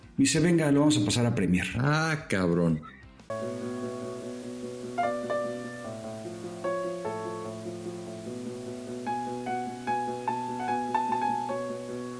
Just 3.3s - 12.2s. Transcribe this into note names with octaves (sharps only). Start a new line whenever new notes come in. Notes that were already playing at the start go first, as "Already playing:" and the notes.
Already playing: A2 C#5
B2
B2
B2
B2
B2
B2
B2
B2
F5
B2 D5
B2
D5
B2
B2
A2
A2
F3
F3
F3 C#5
F3
A2 A4
F3
A2
F3
F3
A2
B2
B2
B2
B2
B2 G#5
B2
B2 F#5
B2
B2 G#5
B2
B2 A5
B2
F#5
B2 G#5
B2
A5
B2 A5
G#5
B2
B2 C#5
B2
B2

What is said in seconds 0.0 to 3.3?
Me dice, venga, lo vamos a pasar a Premier. Ah, cabrón.